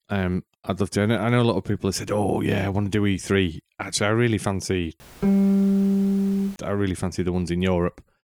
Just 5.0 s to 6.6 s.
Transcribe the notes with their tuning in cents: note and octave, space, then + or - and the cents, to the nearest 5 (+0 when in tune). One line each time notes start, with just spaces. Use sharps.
G3 +5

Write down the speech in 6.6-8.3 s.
I really fancy the ones in Europe